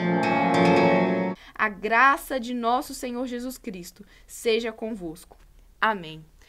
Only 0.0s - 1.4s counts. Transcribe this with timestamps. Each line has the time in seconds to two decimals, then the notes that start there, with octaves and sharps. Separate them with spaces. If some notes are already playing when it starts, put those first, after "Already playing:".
Already playing: A#2 F3 A3 C#4
0.23 F#3
0.54 F3
0.65 F#3
0.76 F#3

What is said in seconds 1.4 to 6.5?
A graça de nosso Senhor Jesus Cristo seja convosco. Amém.